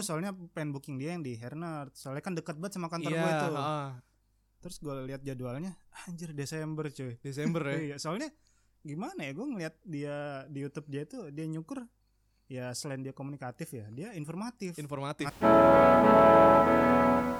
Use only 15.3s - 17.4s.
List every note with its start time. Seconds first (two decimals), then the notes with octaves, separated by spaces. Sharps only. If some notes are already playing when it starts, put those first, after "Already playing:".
15.41 E2 B2 F#3 A3 C#4 E4
15.72 B3
16.01 E2 B2 F#3 A3 C#4 E4
16.62 E2 B2 F#3 B3 C#4 E4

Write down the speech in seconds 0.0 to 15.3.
Gue soalnya pengen booking dia yang di Hernard Soalnya kan deket banget sama kantor Iya, gue itu heeh. Terus gue lihat jadwalnya Anjir Desember cuy Desember ya. Iya soalnya Gimana ya gue ngeliat dia di Youtube dia tuh Dia nyukur Ya selain dia komunikatif ya Dia informatif Informatif.